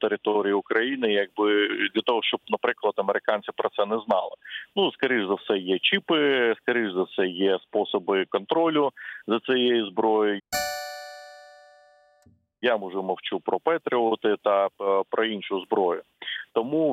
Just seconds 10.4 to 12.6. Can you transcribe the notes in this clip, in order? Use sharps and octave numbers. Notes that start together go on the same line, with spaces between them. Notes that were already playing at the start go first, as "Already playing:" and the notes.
D5 F#5